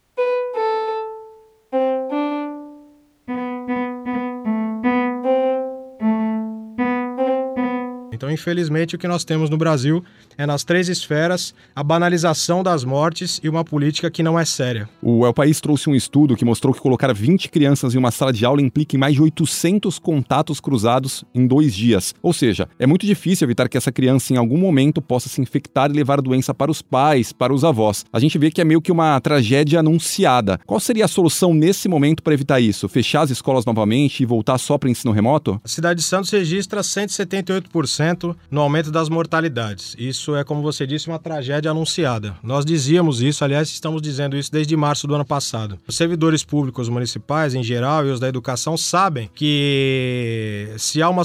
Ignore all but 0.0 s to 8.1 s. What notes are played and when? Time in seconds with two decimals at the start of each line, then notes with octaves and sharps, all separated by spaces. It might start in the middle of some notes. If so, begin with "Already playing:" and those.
0.17 B4
0.56 A4
1.72 C4
2.12 D4
3.28 B3
3.68 B3
4.06 B3
4.45 A3
4.84 B3
5.23 C4
6.01 A3
6.78 B3
7.18 C4
7.56 B3